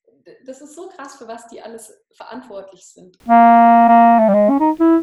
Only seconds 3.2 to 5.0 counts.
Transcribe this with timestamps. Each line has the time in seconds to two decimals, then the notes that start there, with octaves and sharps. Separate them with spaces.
3.28 A#3
3.88 A#3
4.19 A3
4.29 G3
4.34 G#3
4.50 C#4
4.60 D#4
4.80 E4